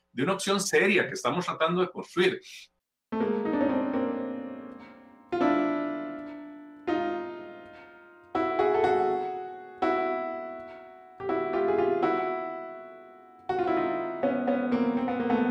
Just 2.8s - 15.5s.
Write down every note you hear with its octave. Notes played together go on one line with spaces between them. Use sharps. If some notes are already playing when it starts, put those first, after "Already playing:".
A3
G#3 A#3
D#4
D4
C#4 D#4
C4 D4
A#3 C4
F4
D4 E4
D#4 F4
E4 F#4
F#4 G#4
A4
F#4 G#4
E4 F#4
G4
E4 F#4
F4 G4
G#4
F4 G4
E4 F#4
F#4
F4
E4
D#4 F4
B3 C#4
B3 C#4
A#3 C4
C4
B3
A#3
A3 B3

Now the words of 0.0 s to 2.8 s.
de una opción seria que estamos tratando de construir.